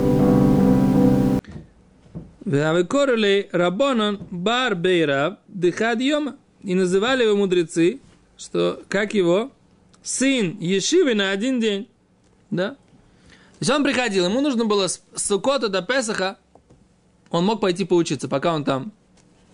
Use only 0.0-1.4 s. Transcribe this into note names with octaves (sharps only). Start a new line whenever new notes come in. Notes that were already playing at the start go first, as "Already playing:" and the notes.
Already playing: D2 C3 G3 B3
D2 C3 G3 B3
D2 C3 G3 B3
D2 C3 G3 B3